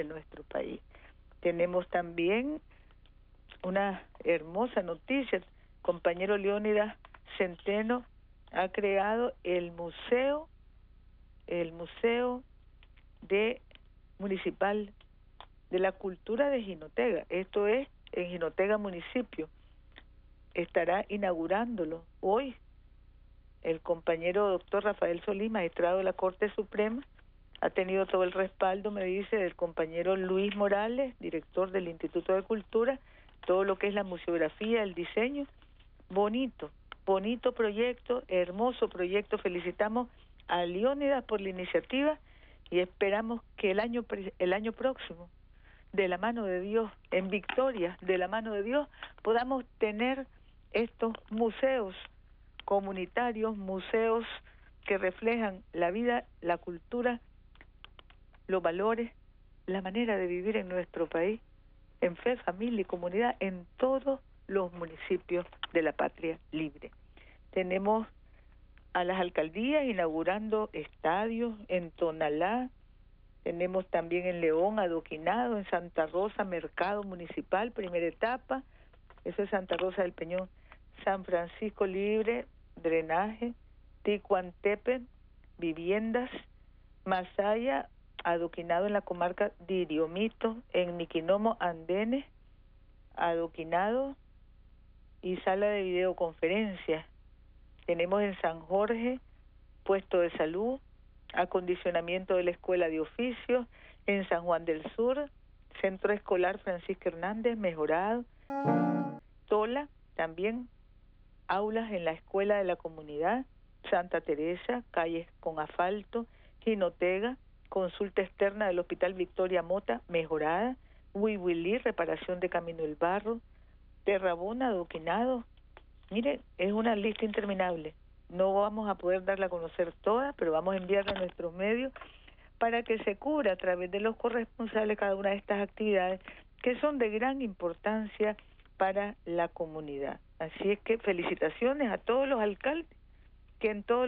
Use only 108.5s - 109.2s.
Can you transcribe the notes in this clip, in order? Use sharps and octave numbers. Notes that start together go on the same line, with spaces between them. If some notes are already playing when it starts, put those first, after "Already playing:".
Already playing: C#4
D3 F3 A#3 D4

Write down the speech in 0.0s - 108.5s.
nuestro país. Tenemos también una hermosa noticia, compañero Leónidas Centeno ha creado el museo, el museo de municipal de la cultura de Jinotega. Esto es en Jinotega municipio. Estará inaugurándolo hoy el compañero doctor Rafael Solís, magistrado de la Corte Suprema, ha tenido todo el respaldo, me dice, del compañero Luis Morales, director del Instituto de Cultura, todo lo que es la museografía, el diseño, bonito, bonito proyecto, hermoso proyecto. Felicitamos a Leónidas por la iniciativa y esperamos que el año el año próximo de la mano de Dios, en victoria de la mano de Dios, podamos tener estos museos comunitarios, museos que reflejan la vida, la cultura, los valores, la manera de vivir en nuestro país, en fe, familia y comunidad, en todos los municipios de la patria libre. Tenemos a las alcaldías inaugurando estadios en Tonalá, tenemos también en León, Adoquinado, en Santa Rosa, Mercado Municipal, primera etapa, eso es Santa Rosa del Peñón, San Francisco Libre, drenaje, Ticuantepe, viviendas, Masaya, adoquinado en la comarca de en Niquinomo, Andenes, adoquinado y sala de videoconferencia. Tenemos en San Jorge puesto de salud, acondicionamiento de la escuela de oficios, en San Juan del Sur, centro escolar Francisco Hernández, mejorado,